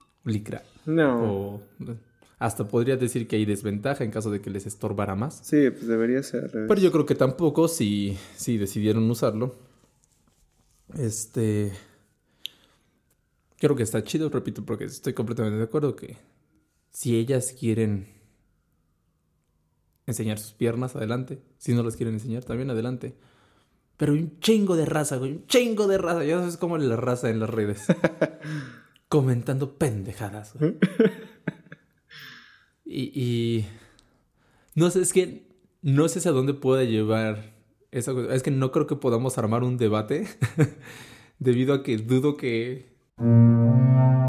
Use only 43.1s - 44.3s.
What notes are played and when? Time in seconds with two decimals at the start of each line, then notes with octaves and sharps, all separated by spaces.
43.19 A#2
43.65 C3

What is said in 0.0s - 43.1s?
licra. No. O hasta podría decir que hay desventaja en caso de que les estorbara más. Sí, pues debería ser. Pero yo creo que tampoco si, si decidieron usarlo. Este. Creo que está chido, repito, porque estoy completamente de acuerdo que si ellas quieren enseñar sus piernas, adelante. Si no las quieren enseñar, también adelante. Pero un chingo de raza, güey. Un chingo de raza. Ya sabes cómo es la raza en las redes. Comentando pendejadas. güey. Y, y no sé, es que no sé a dónde puede llevar esa cosa. Es que no creo que podamos armar un debate debido a que dudo que